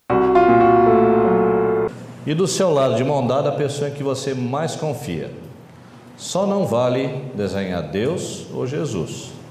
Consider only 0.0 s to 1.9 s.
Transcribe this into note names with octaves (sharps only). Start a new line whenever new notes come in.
C2 F#4
F4
A#2
F#4
A3
F#3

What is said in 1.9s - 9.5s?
e do seu lado, de mão dada, a pessoa em que você mais confia. Só não vale desenhar Deus ou Jesus.